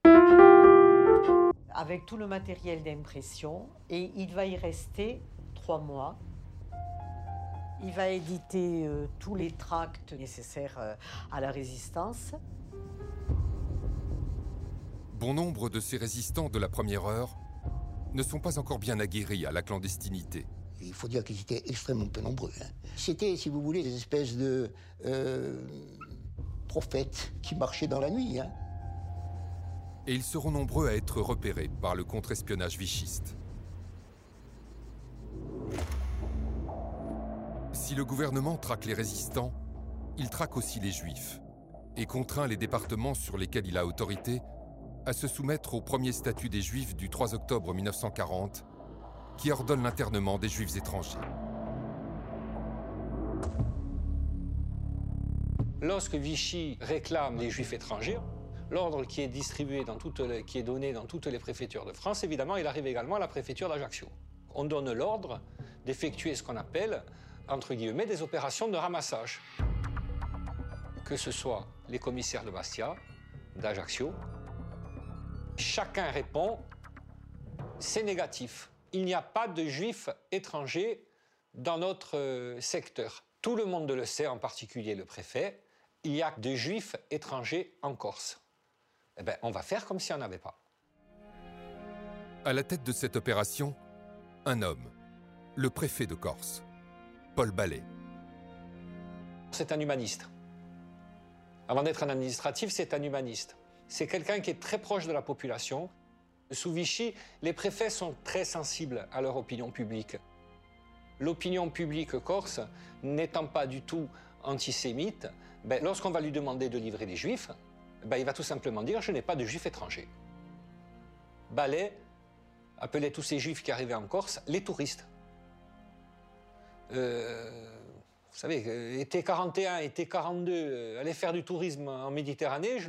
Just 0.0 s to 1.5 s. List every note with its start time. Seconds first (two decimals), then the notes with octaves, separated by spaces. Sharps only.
0.05 E4
0.14 F4
0.30 F4
0.39 G4
0.64 G4
1.06 A4
1.12 G4
1.28 F4